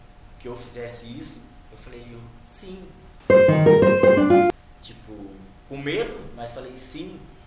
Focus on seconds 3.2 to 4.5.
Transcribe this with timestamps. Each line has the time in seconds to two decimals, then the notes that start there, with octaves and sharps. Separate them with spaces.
3.30 C5
3.48 D#3
3.66 A#4
3.82 C5
4.03 C5
4.17 D4
4.30 F4